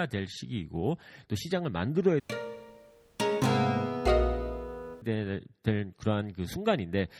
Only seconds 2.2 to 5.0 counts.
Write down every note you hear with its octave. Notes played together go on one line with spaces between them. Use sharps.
A#4 D5
G#3 C#4 A#4
E2 G#2 C3 A#3 B3 E5
A#1 F#4 A#4 B4 D#5 F5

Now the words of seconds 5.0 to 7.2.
될, 될 그러한 그 순간인데